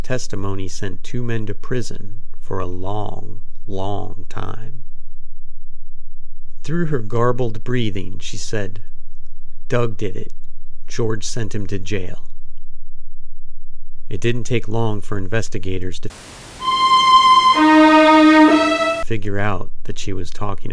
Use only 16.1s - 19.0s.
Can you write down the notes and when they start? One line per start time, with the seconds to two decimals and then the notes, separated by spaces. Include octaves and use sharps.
16.64 C6
17.59 D#4
18.52 E5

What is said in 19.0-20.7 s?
figure out that she was talking